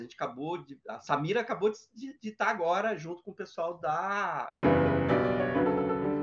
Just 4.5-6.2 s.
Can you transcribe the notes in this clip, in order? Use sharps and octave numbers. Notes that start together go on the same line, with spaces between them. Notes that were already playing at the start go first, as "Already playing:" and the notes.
F#1 E2 C#3 E3 G3 B4
B4
B1 B2 G3 D5
D5
C#5
D2 C#3 F#3 B4
A4
A4
A4
D3 G3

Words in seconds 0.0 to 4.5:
A gente acabou de, a Samira acabou de, estar agora junto com o pessoal da